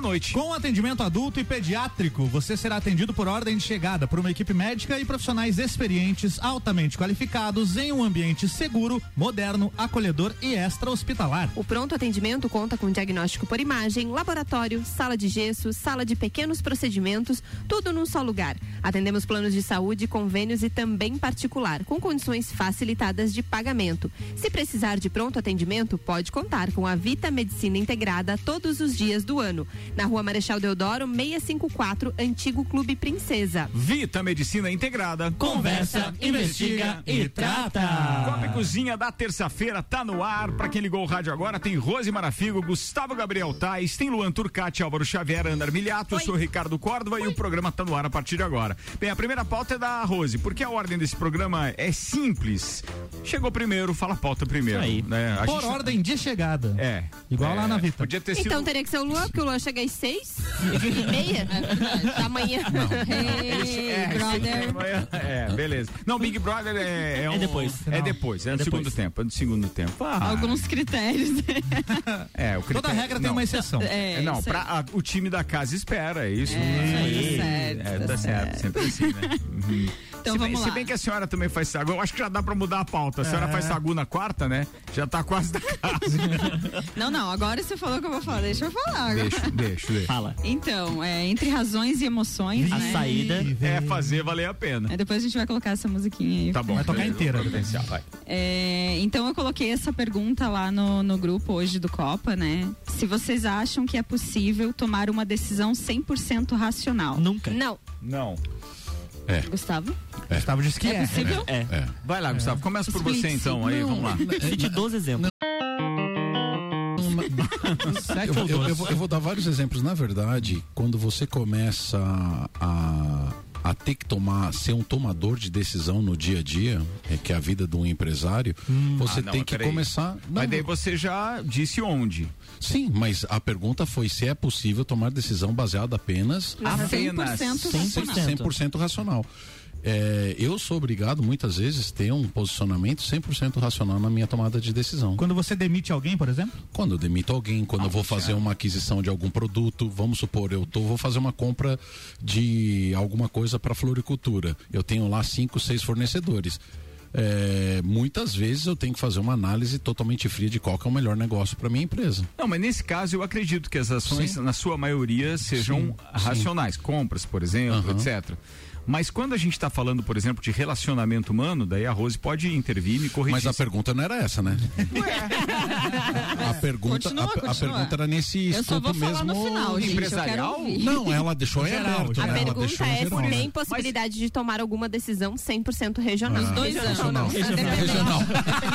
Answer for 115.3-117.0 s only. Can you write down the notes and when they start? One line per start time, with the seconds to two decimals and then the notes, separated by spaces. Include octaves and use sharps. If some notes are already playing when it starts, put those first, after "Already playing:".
115.42 D#4
115.61 C4
115.79 D#3
115.98 G3
116.16 D#3
116.35 B3
116.53 F3
116.72 D#3